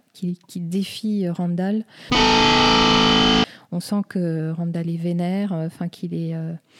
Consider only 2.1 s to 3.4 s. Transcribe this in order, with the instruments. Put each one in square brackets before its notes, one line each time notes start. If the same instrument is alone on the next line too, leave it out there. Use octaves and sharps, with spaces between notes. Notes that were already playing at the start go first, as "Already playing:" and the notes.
[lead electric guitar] B3 A4